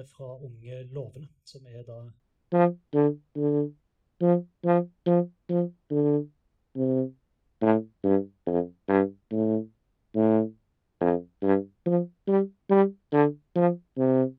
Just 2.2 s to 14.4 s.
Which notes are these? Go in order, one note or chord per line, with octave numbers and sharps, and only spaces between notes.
F3
D3
D3
F3
F3
F3
F3
D3
C3
A2
G2
F2
G2
A2
A2
F2
G2
F3
G3
G3
D3
F3
C3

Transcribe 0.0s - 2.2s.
fra Unge lovende, som er da